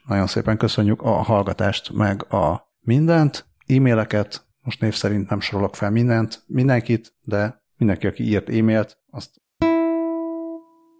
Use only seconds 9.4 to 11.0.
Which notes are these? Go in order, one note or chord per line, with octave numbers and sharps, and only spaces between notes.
E4